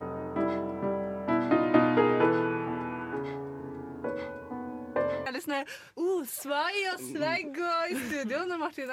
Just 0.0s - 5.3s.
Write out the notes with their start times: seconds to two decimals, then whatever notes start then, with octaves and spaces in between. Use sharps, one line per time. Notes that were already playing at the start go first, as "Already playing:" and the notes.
Already playing: F1 F#3 D#4
0.36 G3 E4
0.82 G3
1.28 B2 E4
1.51 D#4 F4
1.74 B2 D#4 F4
1.97 G#4 A#4
2.20 E3 A4 B4
2.67 E2
3.13 C#3
3.58 F1
4.04 D#2 B4 C#5
4.51 B3
4.96 F1 C5 D5